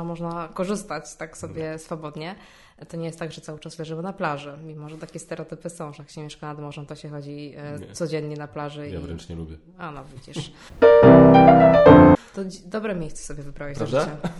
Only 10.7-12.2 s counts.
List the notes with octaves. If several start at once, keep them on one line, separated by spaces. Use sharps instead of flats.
A#4 D5
C2 C3 E3 A#4 D5
G5
F5
E5
D5
G1 F2 D3 A4 C5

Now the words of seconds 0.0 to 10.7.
można korzystać tak sobie no. swobodnie to nie jest tak, że cały czas leżymy na plaży, mimo że takie stereotypy są, że jak się mieszka nad morzem, to się chodzi e, nie. codziennie na plaży. Ja i... wręcz nie lubię. A no widzisz,